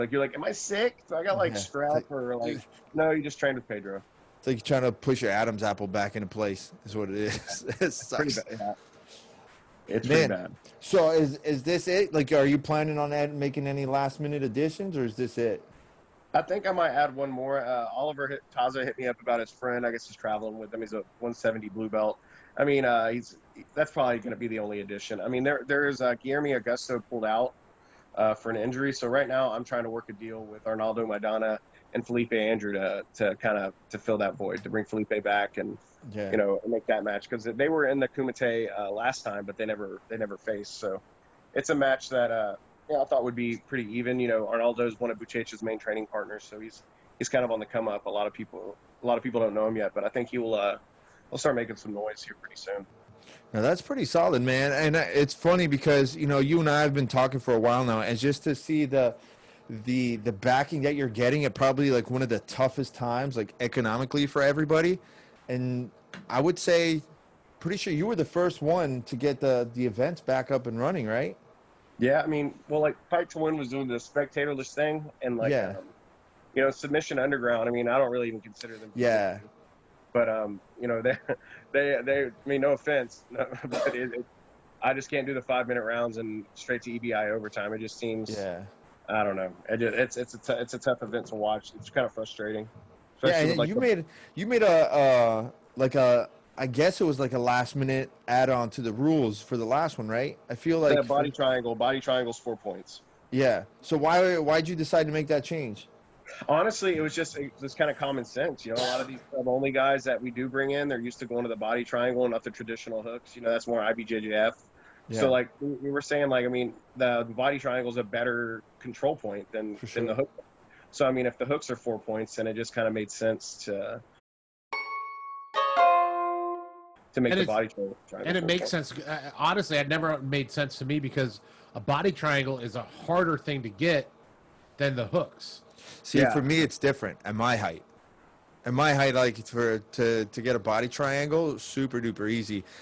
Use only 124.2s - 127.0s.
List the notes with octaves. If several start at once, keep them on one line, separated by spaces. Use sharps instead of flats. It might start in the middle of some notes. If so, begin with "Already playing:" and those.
C#6
C#5 D#5 A5
F4 C5